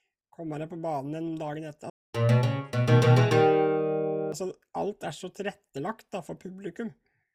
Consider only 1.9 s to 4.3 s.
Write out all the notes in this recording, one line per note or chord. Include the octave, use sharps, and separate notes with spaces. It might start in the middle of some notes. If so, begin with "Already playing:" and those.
A#2
B2
C#3
B2
B2 D#3
B2 D#3
E3 G#3
D#3 G3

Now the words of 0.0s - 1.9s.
komme deg på banen en dagen etter.